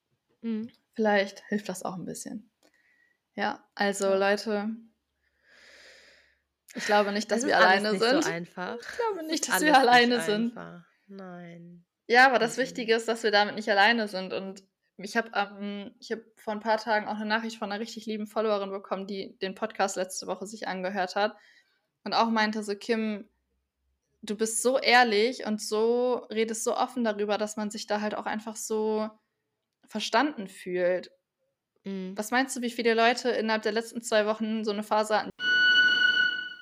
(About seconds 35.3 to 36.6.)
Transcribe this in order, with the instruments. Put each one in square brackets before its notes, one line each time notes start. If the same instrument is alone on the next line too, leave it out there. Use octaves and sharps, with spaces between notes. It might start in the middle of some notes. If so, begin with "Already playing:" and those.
[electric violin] F#6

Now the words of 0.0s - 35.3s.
Mhm. Vielleicht hilft das auch ein bisschen. Ja, also. Leute, ich glaube nicht, dass Es wir ist alles alleine nicht sind. so einfach. Ich glaube nicht, dass Alles wir alleine sind. Nein. Ja, aber das Mhm. Wichtige ist, dass wir damit nicht alleine sind. Und ich habe ähm, ich hab vor ein paar Tagen auch eine Nachricht von einer richtig lieben Followerin bekommen, die den Podcast letzte Woche sich angehört hat und auch meinte so, Kim, du bist so ehrlich und so redest so offen darüber, dass man sich da halt auch einfach so verstanden fühlt. Mhm. Was meinst du, wie viele Leute innerhalb der letzten zwei Wochen so eine Phase hatten,